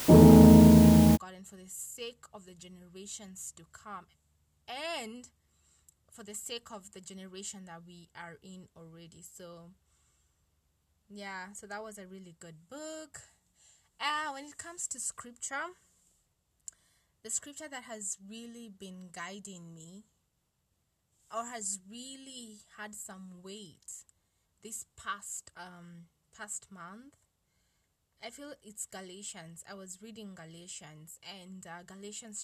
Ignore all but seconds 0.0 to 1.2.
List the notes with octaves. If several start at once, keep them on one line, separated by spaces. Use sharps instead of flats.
E2 D#3 A3 D#4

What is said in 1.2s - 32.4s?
God and for the sake of the generations to come and for the sake of the generation that we are in already. So, yeah, so that was a really good book. Uh, when it comes to scripture, the scripture that has really been guiding me or has really had some weight this past um past month i feel it's galatians. I was reading galatians and uh, galatians